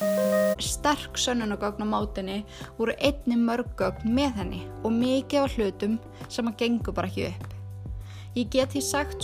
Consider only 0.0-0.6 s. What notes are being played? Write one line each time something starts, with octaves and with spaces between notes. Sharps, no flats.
G3 D#5
C5
G3
D#5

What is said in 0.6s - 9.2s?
sterk sönnunagögn á mátinni voru einni mörggögn með henni og mikið af hlutum sem að gengur bara ekki upp. Ég get því sagt